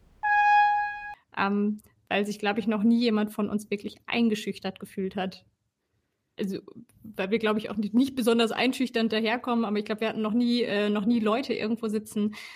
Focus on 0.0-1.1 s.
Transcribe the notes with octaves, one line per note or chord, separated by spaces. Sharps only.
G#5